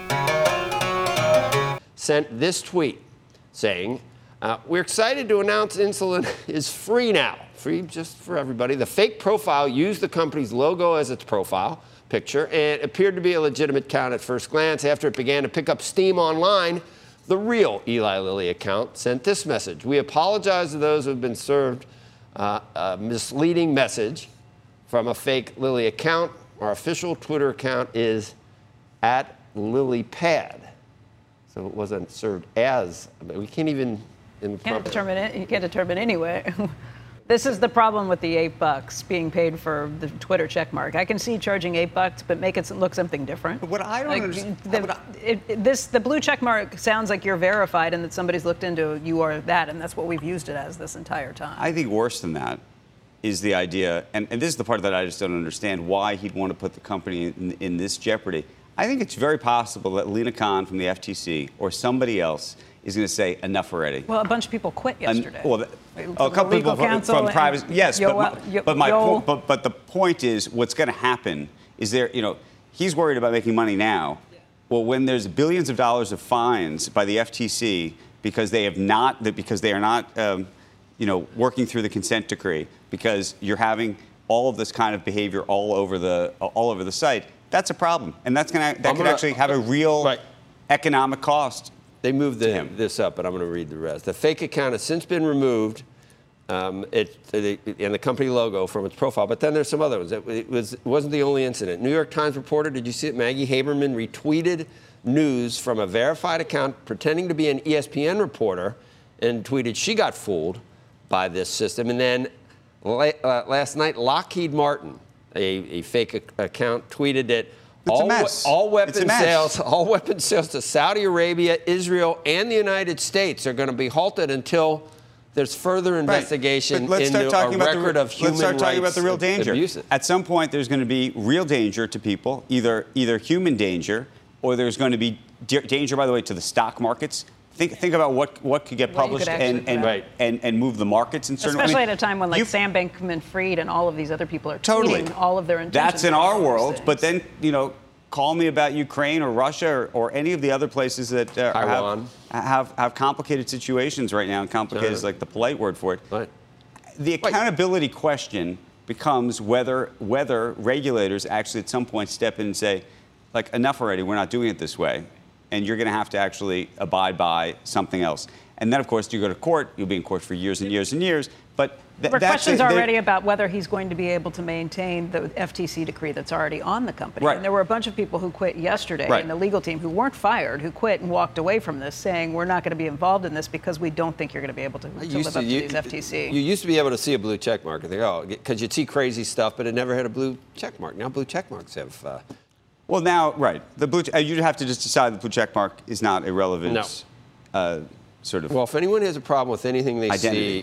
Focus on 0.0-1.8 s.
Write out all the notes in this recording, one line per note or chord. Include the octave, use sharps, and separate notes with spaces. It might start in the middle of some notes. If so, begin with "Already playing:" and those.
Already playing: F#3
C#3 C#4
D#3 D#4
A#2 F3 F#3 F4
G#4
F#3 F#4
F4
A#2 D#3 F#3 D#4
C4
C#3 C#4